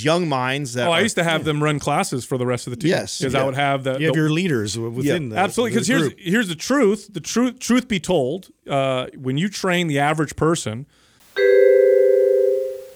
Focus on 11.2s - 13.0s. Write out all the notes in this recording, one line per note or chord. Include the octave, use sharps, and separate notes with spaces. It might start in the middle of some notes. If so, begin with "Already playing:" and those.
G4 G#4 B4 C5